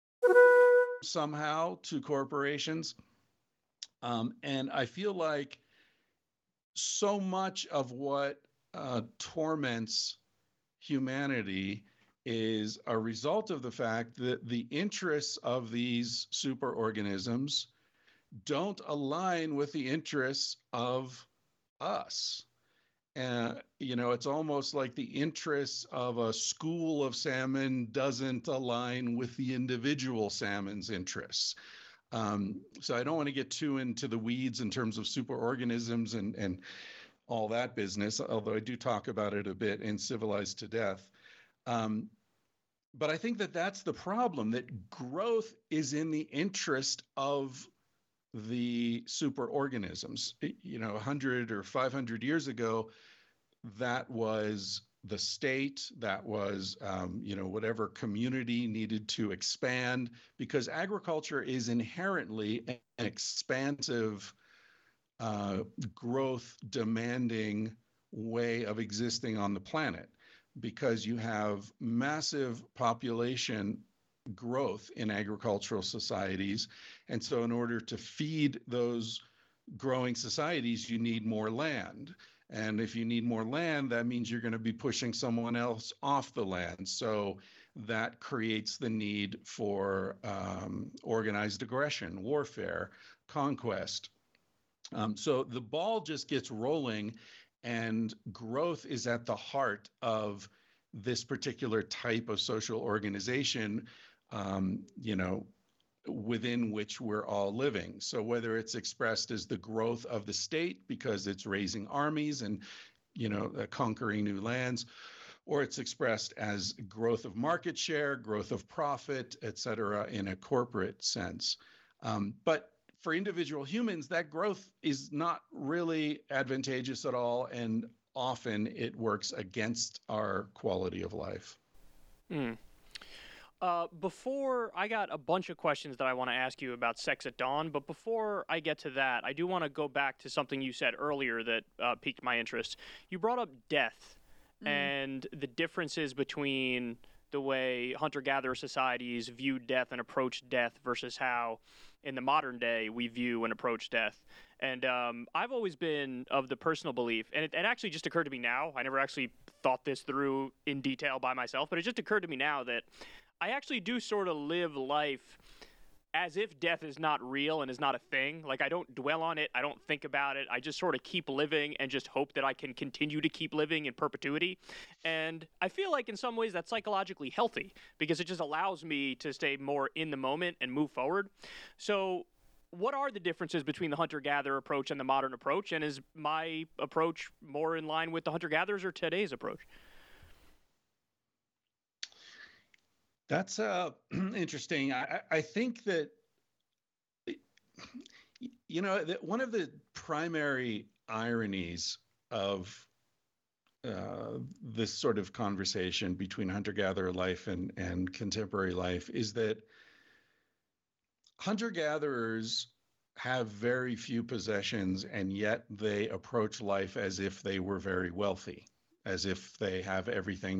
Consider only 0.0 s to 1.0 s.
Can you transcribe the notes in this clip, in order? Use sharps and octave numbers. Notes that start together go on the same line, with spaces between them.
B4
F#4
B4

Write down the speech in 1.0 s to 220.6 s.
somehow to corporations. Um, and I feel like so much of what uh, torments humanity is a result of the fact that the interests of these superorganisms don't align with the interests of us. And, you know, it's almost like the interests of a school of salmon doesn't align with the individual salmon's interests. Um, so I don't want to get too into the weeds in terms of superorganisms and, and all that business, although I do talk about it a bit in Civilized to Death. Um, but I think that that's the problem that growth is in the interest of the superorganisms. You know, 100 or 500 years ago, that was the state, that was, um, you know, whatever community needed to expand, because agriculture is inherently an expansive, uh, growth demanding way of existing on the planet because you have massive population growth in agricultural societies. And so, in order to feed those growing societies, you need more land. And if you need more land, that means you're going to be pushing someone else off the land. So that creates the need for um, organized aggression, warfare, conquest. Um, so the ball just gets rolling, and growth is at the heart of this particular type of social organization um, you know, within which we're all living. So whether it's expressed as the growth of the state because it's raising armies and you know uh, conquering new lands or it's expressed as growth of market share, growth of profit, et cetera, in a corporate sense. Um, but for individual humans, that growth is not really advantageous at all, and often it works against our quality of life. Mm. Uh, before I got a bunch of questions that I want to ask you about sex at dawn, but before I get to that, I do want to go back to something you said earlier that uh, piqued my interest. You brought up death mm. and the differences between the way hunter gatherer societies view death and approach death versus how in the modern day we view and approach death. And um, I've always been of the personal belief, and it, it, actually just occurred to me now. I never actually thought this through in detail by myself, but it just occurred to me now that I actually do sort of live life as if death is not real and is not a thing. Like I don't dwell on it, I don't think about it. I just sort of keep living and just hope that I can continue to keep living in perpetuity. And I feel like in some ways that's psychologically healthy because it just allows me to stay more in the moment and move forward. So what are the differences between the hunter gatherer approach and the modern approach? And is my approach more in line with the hunter gatherers or today's approach? That's uh, interesting. I, I think that, you know, that one of the primary ironies of uh, this sort of conversation between hunter gatherer life and, and contemporary life is that hunter gatherers have very few possessions and yet they approach life as if they were very wealthy, as if they have everything